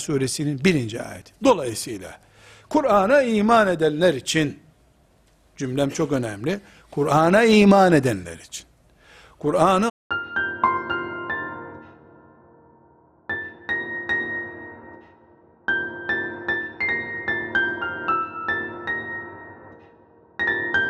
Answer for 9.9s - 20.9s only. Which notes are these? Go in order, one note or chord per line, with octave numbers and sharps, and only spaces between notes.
F6
G6
C6
F6
A6
A6
A#6
A#6
G6
A6
A6
C7
A#6
A6
G6
F6
E6
A6
A#6
A#6
A6
G6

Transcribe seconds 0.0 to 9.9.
suresinin birinci ayeti. Dolayısıyla Kur'an'a iman edenler için cümlem çok önemli. Kur'an'a iman edenler için Kur'an'ı